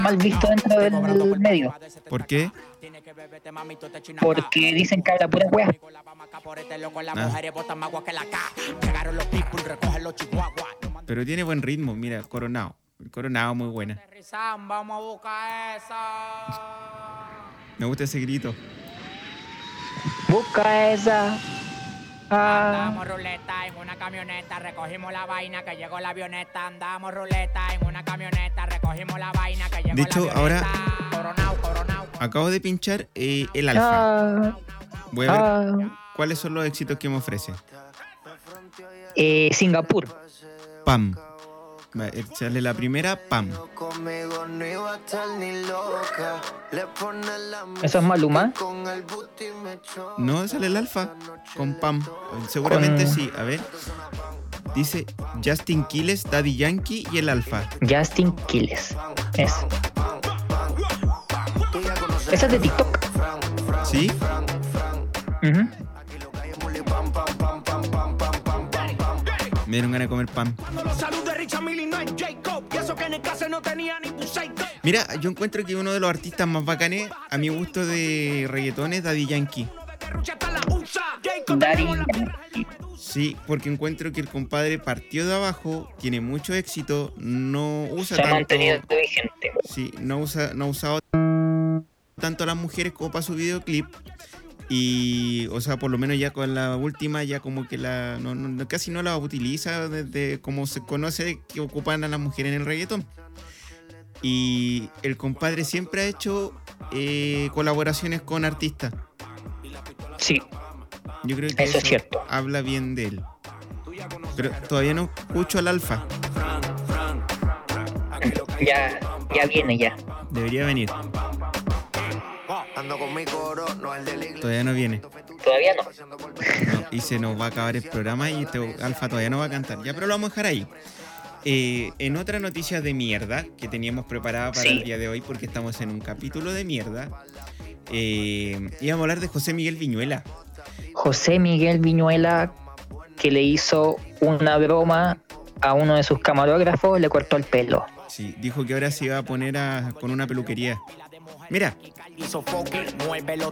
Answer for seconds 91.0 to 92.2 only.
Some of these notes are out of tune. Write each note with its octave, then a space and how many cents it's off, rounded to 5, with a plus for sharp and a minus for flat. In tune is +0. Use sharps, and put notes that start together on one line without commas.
E3 -45